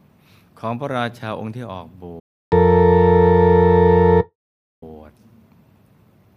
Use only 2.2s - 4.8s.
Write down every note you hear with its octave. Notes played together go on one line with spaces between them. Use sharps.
F2 A4 A#4